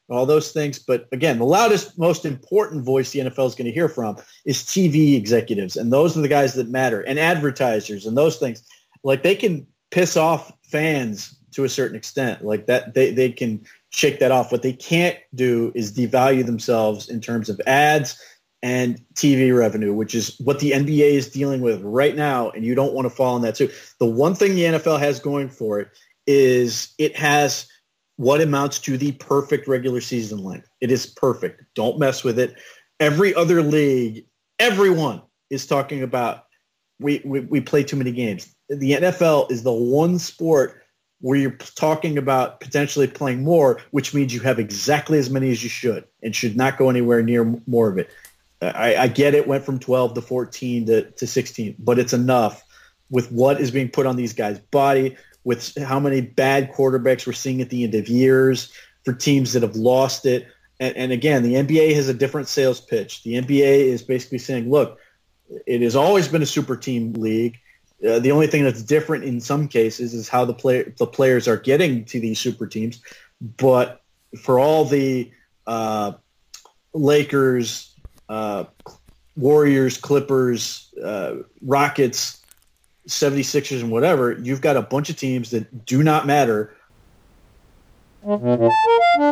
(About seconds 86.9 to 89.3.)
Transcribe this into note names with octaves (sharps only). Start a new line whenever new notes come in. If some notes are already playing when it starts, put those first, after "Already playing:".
G#3
B2
A#2
A5
A#4
F5
D4